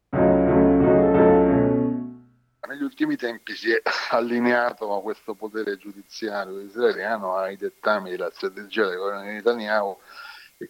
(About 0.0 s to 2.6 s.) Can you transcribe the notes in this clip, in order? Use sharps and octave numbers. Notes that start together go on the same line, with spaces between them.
C#2 C#3 F#3 A3 D#4
C#2 C#3 F#3 A3 D#4
C#2 C#3 F#3 A3 D#4 F#4
G#4
A4
C#2 C#3 F#3 A3 D#4 A4
B2 A3 C#4